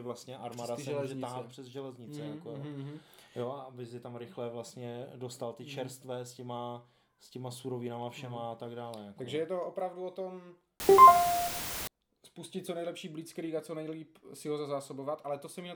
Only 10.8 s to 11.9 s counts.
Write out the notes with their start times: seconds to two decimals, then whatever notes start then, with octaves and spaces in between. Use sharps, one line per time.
10.89 G4
10.98 C6
11.08 F5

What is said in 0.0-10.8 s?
vlastně armáda se může táhat přes železnice. Mm, jako, jo. mm, mm. jo, a aby si tam rychle vlastně dostal ty čerstvé s těma, s těma surovinama všema a tak dále. Jako. Takže je to opravdu o tom